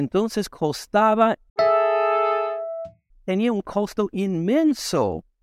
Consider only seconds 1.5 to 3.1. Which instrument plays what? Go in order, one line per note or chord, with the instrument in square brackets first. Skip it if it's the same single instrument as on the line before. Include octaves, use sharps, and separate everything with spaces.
[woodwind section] G#4 A4 [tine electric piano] E5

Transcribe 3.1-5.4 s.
tenía un costo inmenso.